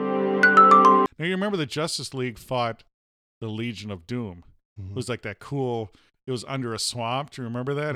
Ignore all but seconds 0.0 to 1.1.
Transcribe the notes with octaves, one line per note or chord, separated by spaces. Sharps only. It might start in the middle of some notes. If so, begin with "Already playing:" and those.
Already playing: D3 G3 C4 G4
F#6
E6
D6
C6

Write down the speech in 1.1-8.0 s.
Now you remember the Justice League fought the Legion of Doom. Mhm. It was like that cool it was under a swamp. Do you remember that?